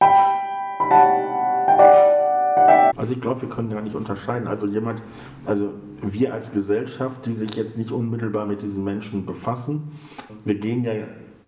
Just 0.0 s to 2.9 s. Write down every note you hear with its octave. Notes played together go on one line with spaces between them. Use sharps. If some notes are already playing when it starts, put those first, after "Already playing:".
G5 B5
B5
F#5 A5
G5
D5 F#5
F#5
E5 G5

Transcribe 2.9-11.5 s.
Also ich glaube, wir können gar nicht unterscheiden. Also jemand, also wir als Gesellschaft, die sich jetzt nicht unmittelbar mit diesen Menschen befassen, wir gehen ja,